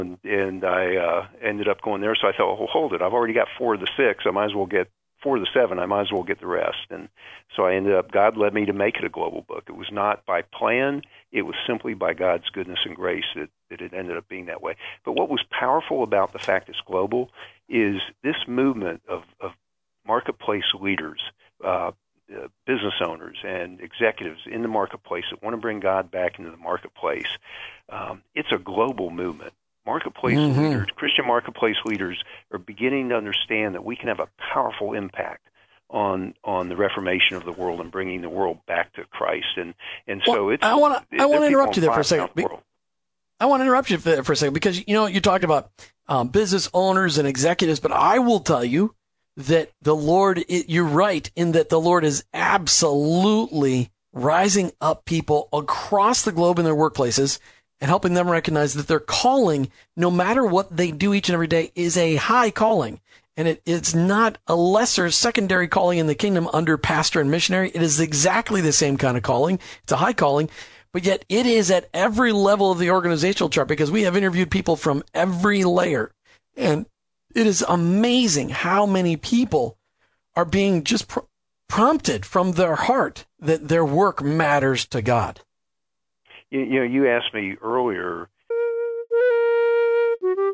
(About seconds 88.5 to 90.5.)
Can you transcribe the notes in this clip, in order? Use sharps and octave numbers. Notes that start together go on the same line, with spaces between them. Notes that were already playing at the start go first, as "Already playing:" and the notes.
Already playing: A#4
A#4
B4
A#4
F#4
G4